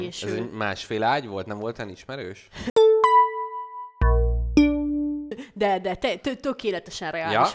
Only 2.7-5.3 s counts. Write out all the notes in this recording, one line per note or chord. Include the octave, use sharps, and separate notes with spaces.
A4
B5
A#1
D4